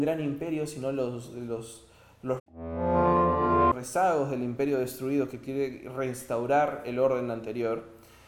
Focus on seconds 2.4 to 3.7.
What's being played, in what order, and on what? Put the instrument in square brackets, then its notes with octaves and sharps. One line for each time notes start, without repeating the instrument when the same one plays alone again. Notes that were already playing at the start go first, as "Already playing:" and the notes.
[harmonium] E2
F3
D3 F4
E2
E2 F4